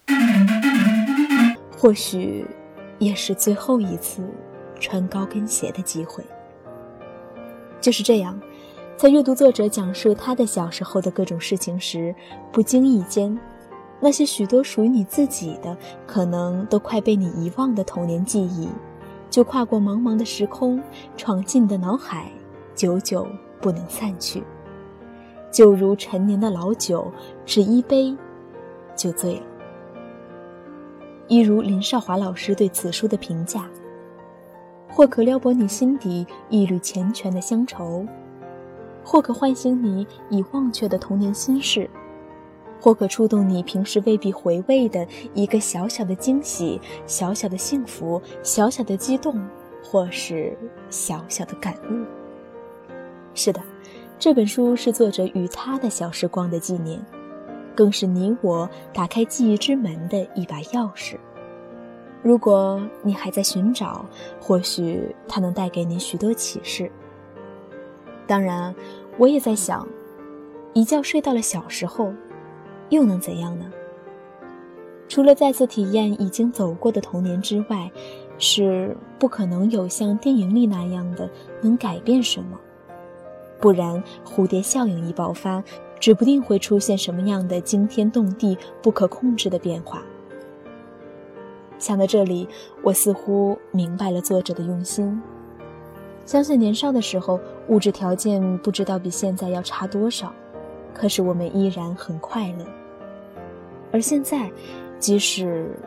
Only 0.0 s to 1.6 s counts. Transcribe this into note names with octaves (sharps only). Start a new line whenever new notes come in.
C#4
A#3
A3
G3
A3
C#4
A#3
G3
A3
A3
C#4
D4
C#4
A#3